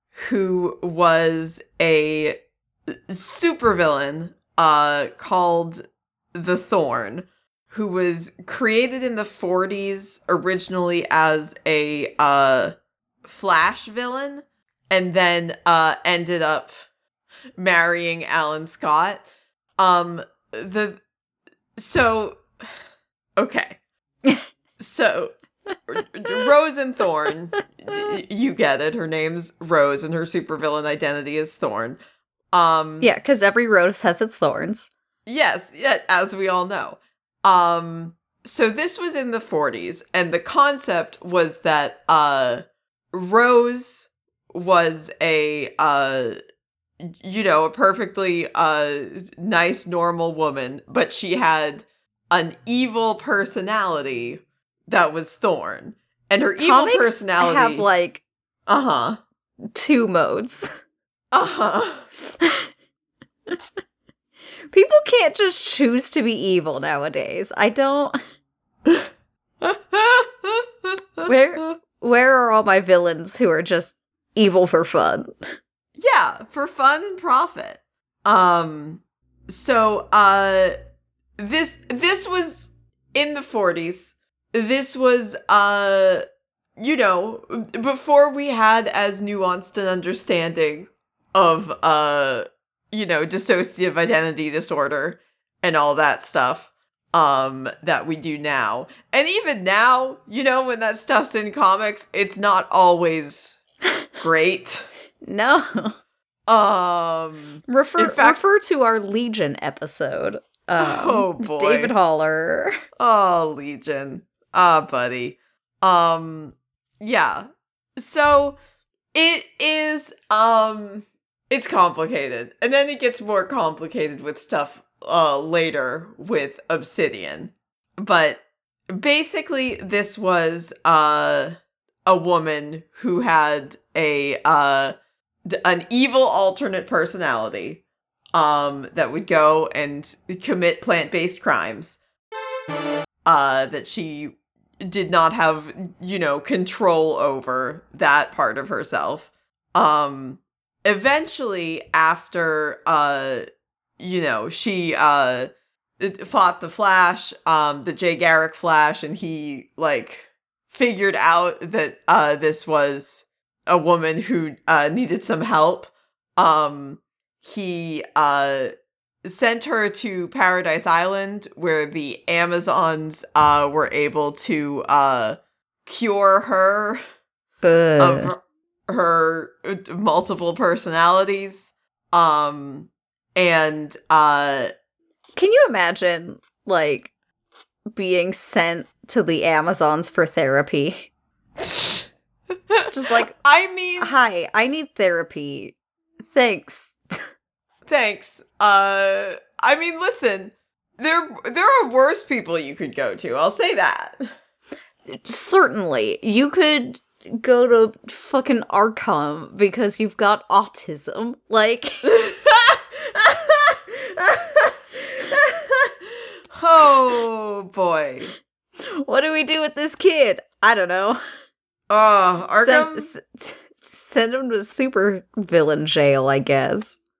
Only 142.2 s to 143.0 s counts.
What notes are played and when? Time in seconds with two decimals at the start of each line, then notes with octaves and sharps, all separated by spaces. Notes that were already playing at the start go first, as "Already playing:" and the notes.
142.32 A4 C5
142.68 D#3 E3 D4 A4 D5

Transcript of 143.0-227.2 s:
uh that she did not have you know control over that part of herself um eventually after uh you know she uh fought the flash um the jay garrick flash and he like figured out that uh this was a woman who uh needed some help um he uh sent her to Paradise Island where the Amazons uh were able to uh cure her of Ugh. Her uh, multiple personalities um and uh Can you imagine, like, being sent to the Amazons for therapy? Just like, I mean hi, I need therapy. Thanks. thanks uh I mean listen there there are worse people you could go to I'll say that Certainly, you could go to fucking Arkham because you've got autism. Like, oh boy. what do we do with this kid? I don't know. Oh, Arkham. Send, s- send him to super villain jail, I guess.